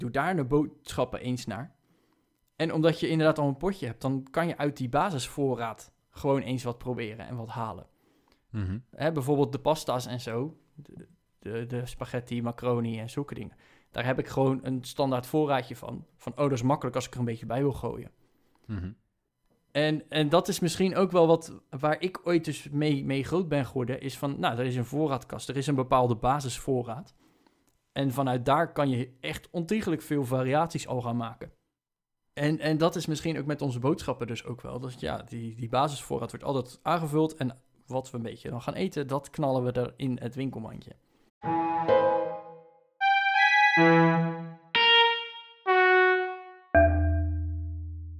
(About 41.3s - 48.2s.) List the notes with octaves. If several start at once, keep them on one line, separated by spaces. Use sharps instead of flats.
E3 G#5
B4 C5 D#5
G5
G#5 B6
E3
A#4
F#4
E2